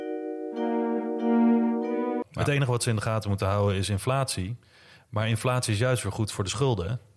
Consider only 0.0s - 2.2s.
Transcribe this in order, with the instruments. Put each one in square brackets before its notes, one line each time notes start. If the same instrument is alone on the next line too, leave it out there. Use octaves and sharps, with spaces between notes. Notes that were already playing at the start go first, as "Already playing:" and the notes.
Already playing: [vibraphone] D#4 F#4 A#4 D5 F#5
[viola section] A#3 [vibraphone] D#4 F#4 A#4 D5 F#5
[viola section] A#3 [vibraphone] D#4 F#4 A#4 D5 F#5
[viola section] B3 [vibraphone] D#4 F#4 A#4 D5 F#5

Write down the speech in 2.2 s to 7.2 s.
Het enige wat ze in de gaten moeten houden is inflatie. Maar inflatie is juist weer goed voor de schulden.